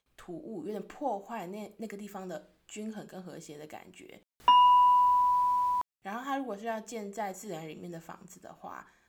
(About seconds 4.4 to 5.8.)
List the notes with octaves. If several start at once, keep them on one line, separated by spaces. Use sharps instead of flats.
B5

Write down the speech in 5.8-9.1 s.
然后它如果是要建在自然里面的房子的话，